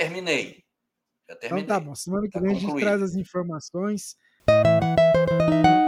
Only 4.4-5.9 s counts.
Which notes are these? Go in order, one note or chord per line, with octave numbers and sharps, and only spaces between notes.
A2 D#5
E3 E5
E3 F#5
E3 E5
E3 C5
E3 C5
D#5
D#4 E5
F#3 F#5